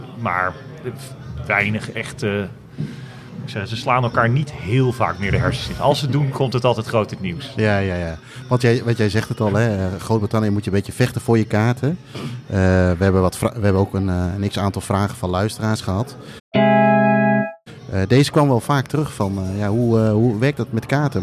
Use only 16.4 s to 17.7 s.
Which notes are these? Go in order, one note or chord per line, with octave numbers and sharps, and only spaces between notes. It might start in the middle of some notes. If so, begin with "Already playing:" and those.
C3 G#3 E5 G#5